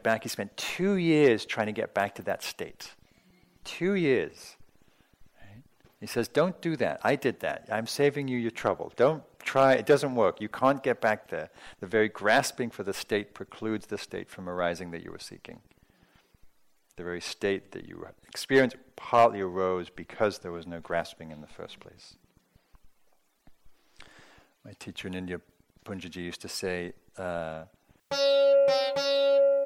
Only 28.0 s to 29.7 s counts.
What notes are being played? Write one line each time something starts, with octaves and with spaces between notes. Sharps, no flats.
C#4
C4
C#4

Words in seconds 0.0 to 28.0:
back. He spent two years trying to get back to that state. Two years. He says, "Don't do that. I did that. I'm saving you your trouble. Don't try, it doesn't work. You can't get back there. The very grasping for the state precludes the state from arising that you were seeking. The very state that you experienced partly arose because there was no grasping in the first place. My teacher in India, Punjaji, used to say, uh,